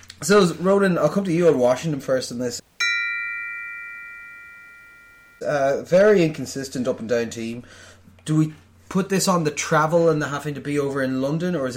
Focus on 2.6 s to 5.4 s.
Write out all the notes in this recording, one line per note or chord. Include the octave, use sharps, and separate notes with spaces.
F6 A#6 B6 D7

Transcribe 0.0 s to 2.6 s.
so Ronan, I'll come to you on Washington first in this.